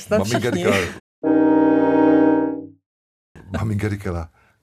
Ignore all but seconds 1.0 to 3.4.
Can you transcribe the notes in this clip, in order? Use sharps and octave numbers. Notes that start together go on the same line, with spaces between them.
G2 D#3 C#4 D#4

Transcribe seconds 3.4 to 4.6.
maminka říkala,